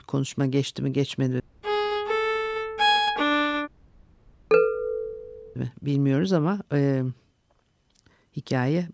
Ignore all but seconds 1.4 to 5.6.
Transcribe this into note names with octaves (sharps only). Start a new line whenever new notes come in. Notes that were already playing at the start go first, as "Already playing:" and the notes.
G#4
A4
G#5
D4
A4 B4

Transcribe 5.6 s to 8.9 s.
mi bilmiyoruz ama e, hikaye